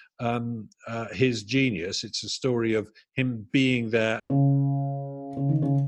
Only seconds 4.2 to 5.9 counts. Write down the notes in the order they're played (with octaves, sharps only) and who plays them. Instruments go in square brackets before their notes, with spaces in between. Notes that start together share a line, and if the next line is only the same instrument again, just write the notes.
[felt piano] C#3
C#3
D#3
C#3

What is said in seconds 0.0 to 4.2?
um, uh, his genius. It's a story of him being there